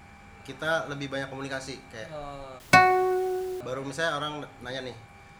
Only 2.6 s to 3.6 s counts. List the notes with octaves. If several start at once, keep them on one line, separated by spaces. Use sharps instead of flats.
F#4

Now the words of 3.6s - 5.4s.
baru misalnya orang nanya nih